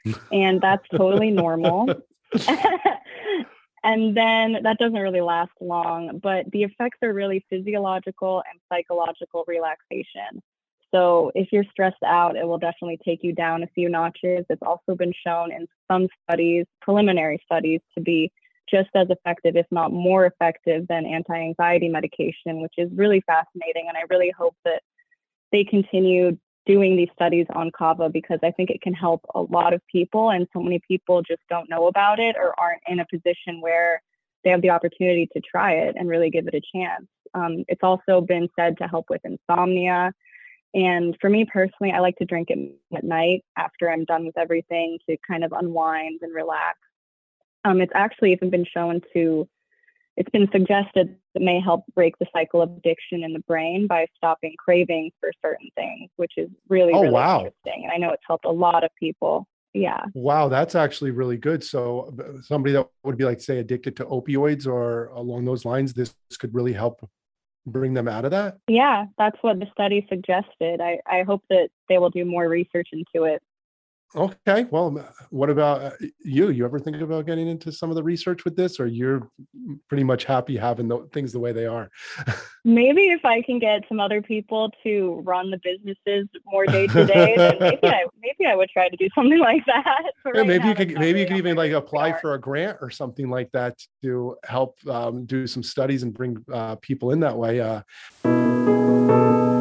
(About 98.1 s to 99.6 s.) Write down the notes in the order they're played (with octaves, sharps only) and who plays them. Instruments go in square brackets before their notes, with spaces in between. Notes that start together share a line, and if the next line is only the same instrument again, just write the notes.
[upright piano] B2 E4
B2
B2 G#4
B2
B2 A4
B2